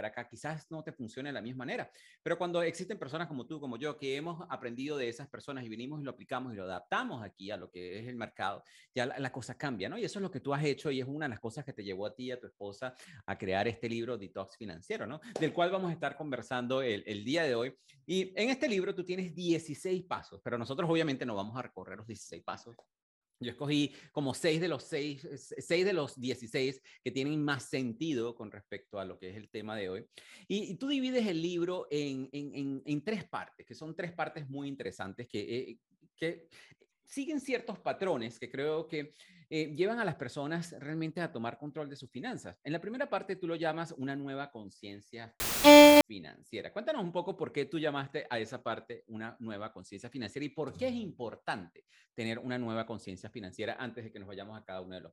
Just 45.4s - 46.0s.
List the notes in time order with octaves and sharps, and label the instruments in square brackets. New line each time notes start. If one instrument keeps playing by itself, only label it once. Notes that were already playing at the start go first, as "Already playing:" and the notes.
[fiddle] D4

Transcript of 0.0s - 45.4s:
acá, quizás no te funcione de la misma manera, pero cuando existen personas como tú, como yo, que hemos aprendido de esas personas y venimos y lo aplicamos y lo adaptamos aquí a lo que es el mercado, ya la, cosa cambia, ¿no? Y eso es lo que tú has hecho y es una de las cosas que te llevó a ti y a tu esposa a crear este libro Detox Financiero, ¿no? Del cual vamos a estar conversando el, el día de hoy. Y en este libro tú tienes 16 pasos, pero nosotros obviamente no vamos a recorrer los 16 pasos yo escogí como seis de los seis, seis de los 16 que tienen más sentido con respecto a lo que es el tema de hoy. Y, tú divides el libro en, en, en, tres partes, que son tres partes muy interesantes que, eh, que siguen ciertos patrones que creo que eh, llevan a las personas realmente a tomar control de sus finanzas. En la primera parte tú lo llamas una nueva conciencia